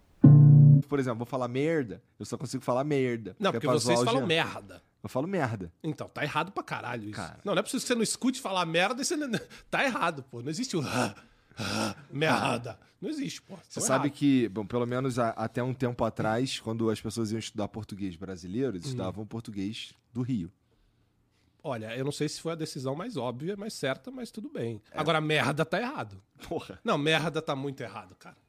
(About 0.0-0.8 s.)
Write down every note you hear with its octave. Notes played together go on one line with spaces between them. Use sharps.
A#2 D3 C4 D4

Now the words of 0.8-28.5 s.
por exemplo, vou falar merda. Eu só consigo falar merda. Não, que é porque pra vocês falam merda. Eu falo merda. Então, tá errado pra caralho isso. Cara. Não, não é preciso que você não escute falar merda e você não... Tá errado, pô. Não existe o... ah, merda. Não existe, pô. Você sabe que, bom, pelo menos a- até um tempo atrás, quando as pessoas iam estudar português brasileiro, Hum. eles estudavam português do Rio. Olha, eu não sei se foi a decisão mais óbvia, mais certa, mas tudo bem. É. Agora, merda tá errado. Porra. Não, merda tá muito errado, cara.